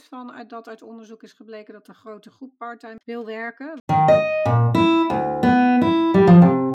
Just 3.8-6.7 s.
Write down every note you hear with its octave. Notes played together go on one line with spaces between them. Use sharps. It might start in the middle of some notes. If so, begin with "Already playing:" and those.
D#3
D#5
A#2
E4
D2
B3
E4
G3
F3
C3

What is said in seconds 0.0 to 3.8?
Van, dat uit onderzoek is gebleken dat een grote groep parttime wil werken.